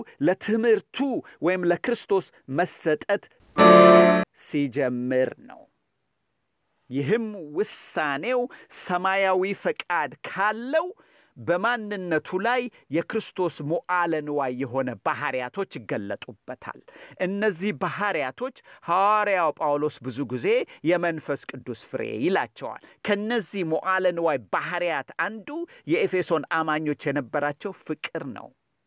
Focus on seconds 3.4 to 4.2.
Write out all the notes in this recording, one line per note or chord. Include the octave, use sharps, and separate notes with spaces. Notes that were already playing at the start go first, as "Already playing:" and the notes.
D3 F3 F#3 A3 C5 D5 E5 D6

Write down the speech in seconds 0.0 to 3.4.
ለትምህርቱ ወይም ለክርስቶስ መሰጠት